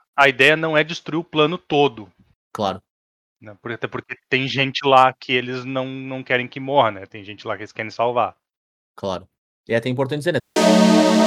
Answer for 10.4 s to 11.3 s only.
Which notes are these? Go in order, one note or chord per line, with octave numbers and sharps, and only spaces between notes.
F#3 A3 D#4